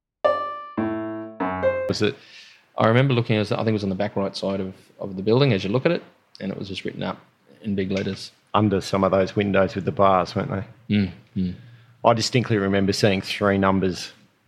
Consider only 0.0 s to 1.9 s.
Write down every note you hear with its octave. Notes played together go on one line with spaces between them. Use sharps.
D5
A2
F#2
C5